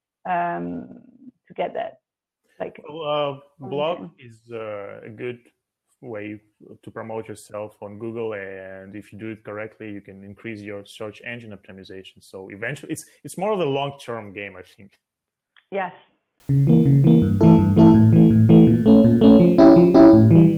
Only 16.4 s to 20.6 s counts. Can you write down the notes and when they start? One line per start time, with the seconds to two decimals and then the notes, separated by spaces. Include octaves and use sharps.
16.49 C#3
16.67 E3 A#3
16.86 C#3
17.04 E3 A#3
17.22 G2
17.41 E3 A3 E4 A4
17.59 G2
17.76 E3 A3 E4 A4
17.94 A2
18.13 E3 A3
18.30 A2
18.49 E3 A3
18.67 A#2
18.86 A3 C#4
19.04 A#2
19.21 A3 C#4
19.40 F3
19.58 C#4 E4 G4
19.76 F3
19.94 C#4 E4 G4
20.13 A2
20.31 E3 G3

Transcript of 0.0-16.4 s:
um, to get that. Like, well, uh, blog is uh, a good way to promote yourself on Google. And if you do it correctly, you can increase your search engine optimization. So eventually, it's it's more of a long term game, I think. Yes,